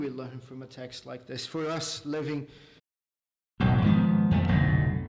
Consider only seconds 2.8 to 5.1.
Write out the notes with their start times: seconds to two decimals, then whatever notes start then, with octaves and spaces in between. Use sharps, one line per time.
3.60 E1 B1 F#2 A2
3.82 G#2 D#3 F3 B3
4.31 F2 D#3 A3
4.48 F1 B1 A2 D3